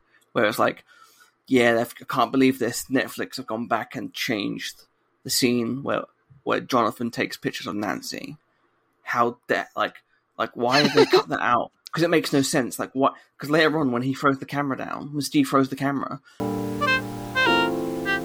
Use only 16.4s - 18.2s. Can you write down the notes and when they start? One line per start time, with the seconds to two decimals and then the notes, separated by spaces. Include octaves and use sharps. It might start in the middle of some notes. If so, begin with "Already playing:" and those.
Already playing: A#2 G3 D4 A4
16.81 D5
16.87 C5
17.36 C5
17.46 E3 A3 C4 F4 A#4
18.06 G4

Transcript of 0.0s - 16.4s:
where it's like, yeah, I can't believe this. Netflix have gone back and changed the scene where where Jonathan takes pictures of Nancy. How that like like why did they cut that out? Because it makes no sense. Like what? Because later on, when he throws the camera down, when Steve throws the camera,